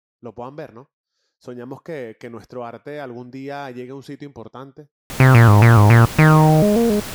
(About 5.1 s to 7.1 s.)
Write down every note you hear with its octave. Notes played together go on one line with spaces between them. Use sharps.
C3
A#2
G#2
A#2
G#2
A#2
D#3
G#3
A#3
G#3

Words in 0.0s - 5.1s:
lo puedan ver, ¿no? Soñamos que, que nuestro arte algún día llegue a un sitio importante,